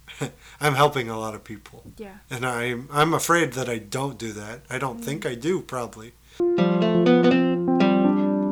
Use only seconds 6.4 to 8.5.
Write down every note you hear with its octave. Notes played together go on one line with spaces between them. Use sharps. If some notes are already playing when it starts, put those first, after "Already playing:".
Already playing: F4
F3 G3
A3
F3
B3
B3
F3 C4
C4
G3
D4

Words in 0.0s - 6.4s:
i'm helping a lot of people Yeah. and I'm I'm afraid that I don't do that. I don't think I do probably.